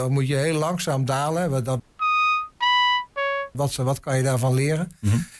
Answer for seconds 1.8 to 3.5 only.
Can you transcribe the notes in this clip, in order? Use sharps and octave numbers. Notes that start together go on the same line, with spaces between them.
D#6
B5
C#5